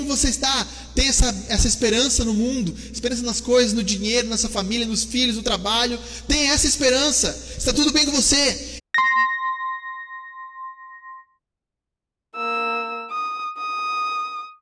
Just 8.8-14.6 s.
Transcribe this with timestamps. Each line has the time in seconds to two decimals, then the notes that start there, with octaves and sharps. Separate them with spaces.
8.94 C6 A#6
12.36 A#3 E6
13.11 D#6
13.58 D#6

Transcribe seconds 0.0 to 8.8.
você está. Tem essa, essa esperança no mundo, esperança nas coisas, no dinheiro, na sua família, nos filhos, no trabalho. Tem essa esperança. Está tudo bem com você.